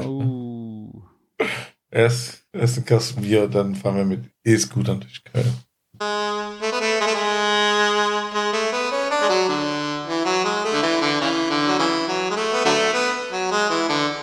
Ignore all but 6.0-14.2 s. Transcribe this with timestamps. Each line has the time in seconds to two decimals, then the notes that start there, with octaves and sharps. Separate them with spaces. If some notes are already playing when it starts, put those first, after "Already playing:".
Already playing: G#3
6.62 A3
6.72 B3
6.81 A3
7.01 G#3
7.07 A3
7.15 G#3
8.34 G#3
8.53 A3
8.72 B3
8.91 C#4
9.11 D4
9.22 G#3
9.29 F#3
9.49 D3
10.06 E3
10.25 F#3
10.44 G#3
10.64 A3
10.73 D3
10.83 E3
11.01 D3
11.21 C#3 E3
11.50 D3
11.67 F#3
11.79 C#3 E3
12.08 F#3
12.30 G#3
12.36 A3
12.53 B3
12.65 D3 F#3 A3
12.93 B3
13.32 F#3
13.51 G#3
13.70 E3
13.89 D3